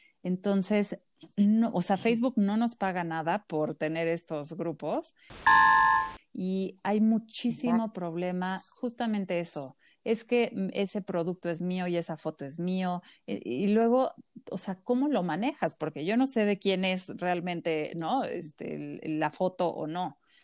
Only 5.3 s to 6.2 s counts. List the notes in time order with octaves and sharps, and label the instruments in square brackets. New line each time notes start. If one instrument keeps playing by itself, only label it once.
[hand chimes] A5 A#5 C6 G#6 A6